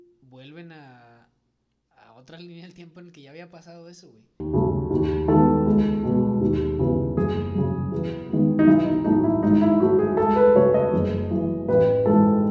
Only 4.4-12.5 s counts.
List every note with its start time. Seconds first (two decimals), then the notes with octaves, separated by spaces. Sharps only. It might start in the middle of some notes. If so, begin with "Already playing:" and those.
Already playing: D#2
4.53 C#3 F#3 A3
4.90 D#2
5.28 D#3 G#3 B3 A4
5.66 C#2
6.03 B2 G#3 B3
6.41 D#2
6.79 C#3 E3 B3
7.17 F#1 G#4
7.55 F#2 C#3
7.91 E2
8.30 D#3 G#3 B3
8.59 D#4
8.67 B1 E4
8.86 D#4
9.04 A2 F#3 A3 D#4
9.23 E4
9.43 G#1 D#4
9.61 E4
9.80 G#2 F#3 A3 F#4
9.99 G#4
10.17 C#2 A4
10.36 B4
10.55 C#3 F#3 A3 C#5
10.74 D#5
10.93 F#1
11.31 F#2 E3
11.68 A1 B4
12.06 G#2 E3 G#3 A4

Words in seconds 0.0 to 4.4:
vuelven a otra línea del tiempo en el que ya había pasado eso, güey.